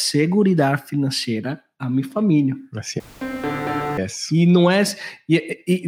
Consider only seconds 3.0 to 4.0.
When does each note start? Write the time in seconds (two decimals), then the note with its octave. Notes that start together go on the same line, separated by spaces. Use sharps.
3.21 C4
3.43 D3
3.67 D3